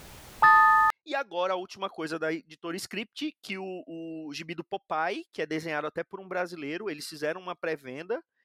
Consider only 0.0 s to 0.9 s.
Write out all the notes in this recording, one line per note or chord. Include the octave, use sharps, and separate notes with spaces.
A5 D#6 A6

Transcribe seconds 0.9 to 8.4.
E agora a última coisa da editora Script, que o, o gibi do Popeye, que é desenhado até por um brasileiro, eles fizeram uma pré-venda.